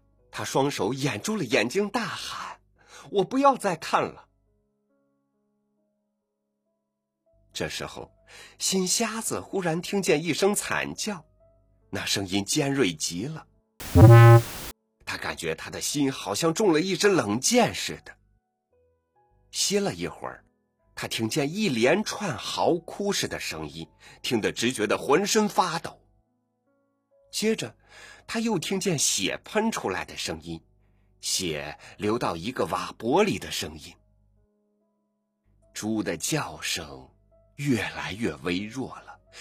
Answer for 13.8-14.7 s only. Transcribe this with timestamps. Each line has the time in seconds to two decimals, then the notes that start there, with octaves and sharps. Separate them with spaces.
13.95 F2
14.01 A2
14.07 A#2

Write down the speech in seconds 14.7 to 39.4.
他感觉他的心好像中了一支冷箭似的。歇了一会儿，他听见一连串嚎哭似的声音，听得直觉得浑身发抖。接着，他又听见血喷出来的声音，血流到一个瓦钵里的声音。猪的叫声。越来越微弱了，